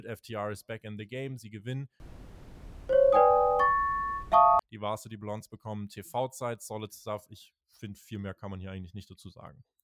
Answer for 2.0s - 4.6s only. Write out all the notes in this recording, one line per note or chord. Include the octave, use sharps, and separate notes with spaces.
C5 C#5
B4 D5 G5 G#5 D#6
C#6 A6
E5 F5 A5 C#6 D#6